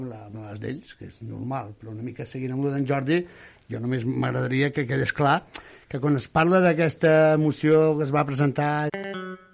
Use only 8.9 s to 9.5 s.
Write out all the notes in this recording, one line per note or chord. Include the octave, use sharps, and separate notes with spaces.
G3
G3
F#3